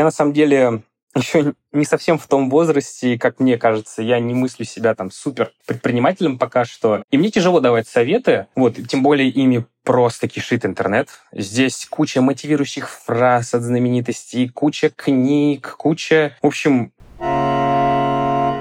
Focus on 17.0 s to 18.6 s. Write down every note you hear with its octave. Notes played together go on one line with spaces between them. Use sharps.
C#3 A#3 F4 E5 F#5 A#5